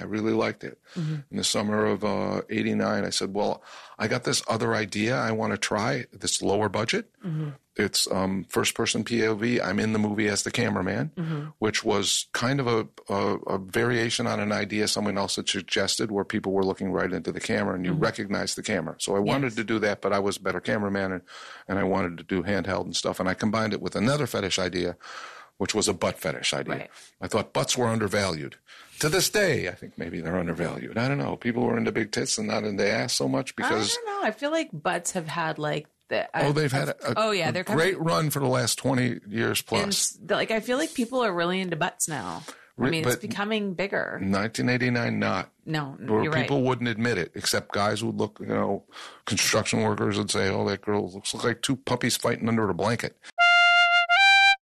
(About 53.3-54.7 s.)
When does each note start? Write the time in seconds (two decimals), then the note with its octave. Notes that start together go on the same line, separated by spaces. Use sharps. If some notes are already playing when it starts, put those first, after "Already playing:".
53.38 F5
54.08 F5
54.17 G5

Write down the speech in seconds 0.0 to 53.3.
I really liked it. In the summer of uh, '89, I said, "Well, I got this other idea. I want to try this lower budget." It's um, first person POV. I'm in the movie as the cameraman, which was kind of a, a, a variation on an idea someone else had suggested where people were looking right into the camera and you recognize the camera. So I wanted Yes. to do that, but I was a better cameraman and, and I wanted to do handheld and stuff. And I combined it with another fetish idea, which was a butt fetish idea. Right. I thought butts were undervalued. To this day, I think maybe they're undervalued. I don't know. People were into big tits and not into ass so much because. I don't know. I feel like butts have had like the. Oh, they've had a, oh yeah, they're great run for the last 20 years plus. like I feel like people are really into butts now. I mean, it's becoming bigger. 1989, not. No, Where people right. wouldn't admit it, except guys would look, you know, construction workers would say, oh, that girl looks like two puppies fighting under a blanket.